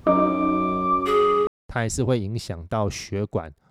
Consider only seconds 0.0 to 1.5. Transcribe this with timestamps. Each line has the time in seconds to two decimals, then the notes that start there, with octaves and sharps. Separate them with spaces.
0.07 F#2 D#4 D6
1.06 G#4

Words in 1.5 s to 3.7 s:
它还是会影响到血管